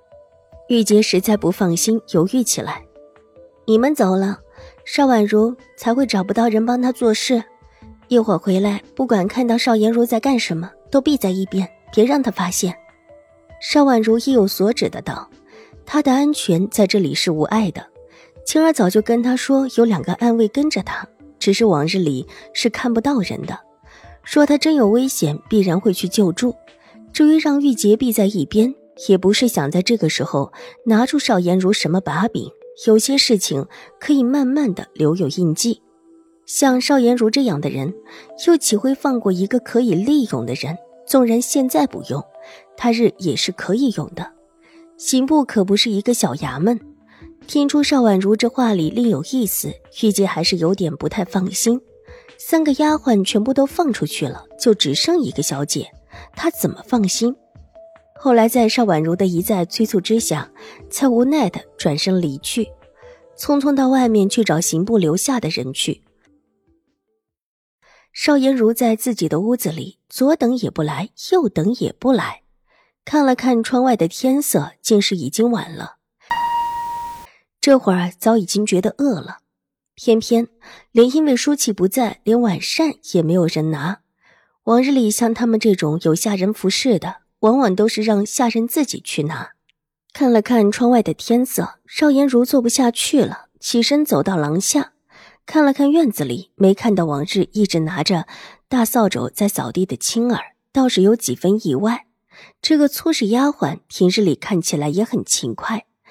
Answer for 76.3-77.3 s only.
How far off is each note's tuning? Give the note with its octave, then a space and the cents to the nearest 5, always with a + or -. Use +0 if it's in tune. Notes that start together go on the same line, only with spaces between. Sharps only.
A#5 +20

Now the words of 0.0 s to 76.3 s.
玉洁实在不放心，犹豫起来：“你们走了，邵婉如才会找不到人帮她做事。一会儿回来，不管看到邵颜如在干什么，都避在一边，别让她发现。”邵婉如意有所指的道。他的安全在这里是无碍的，青儿早就跟他说有两个暗卫跟着他，只是往日里是看不到人的，说他真有危险必然会去救助。至于让玉洁避在一边，也不是想在这个时候拿出邵颜如什么把柄，有些事情可以慢慢的留有印记。像邵颜如这样的人，又岂会放过一个可以利用的人？纵然现在不用，他日也是可以用的。刑部可不是一个小衙门，听出邵婉如这话里另有意思，玉洁还是有点不太放心。三个丫鬟全部都放出去了，就只剩一个小姐，她怎么放心？后来在邵婉如的一再催促之下，才无奈的转身离去，匆匆到外面去找刑部留下的人去。邵颜如在自己的屋子里，左等也不来，右等也不来，看了看窗外的天色，竟是已经晚了。